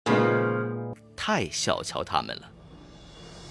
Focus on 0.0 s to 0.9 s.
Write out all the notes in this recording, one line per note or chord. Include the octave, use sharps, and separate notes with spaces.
A#2 C#3 F3 G#3 B3 D#4